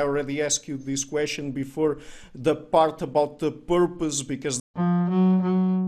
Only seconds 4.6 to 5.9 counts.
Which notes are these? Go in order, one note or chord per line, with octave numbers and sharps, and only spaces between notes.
F3
F#3
F#3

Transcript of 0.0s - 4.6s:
already asked you this question before the part about the purpose because